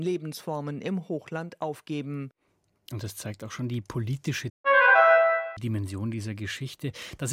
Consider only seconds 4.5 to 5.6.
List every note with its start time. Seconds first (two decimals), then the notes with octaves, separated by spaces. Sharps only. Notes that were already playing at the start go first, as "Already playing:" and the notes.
4.66 C#5
4.73 C5
4.80 B4
4.88 G5
4.95 E5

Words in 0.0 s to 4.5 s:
Lebensformen im Hochland aufgeben. Und das zeigt auch schon die politische